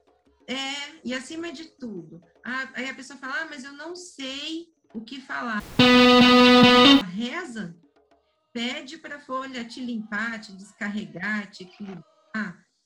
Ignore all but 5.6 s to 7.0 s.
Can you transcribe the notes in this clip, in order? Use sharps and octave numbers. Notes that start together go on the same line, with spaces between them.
B3
B3
B3
C#4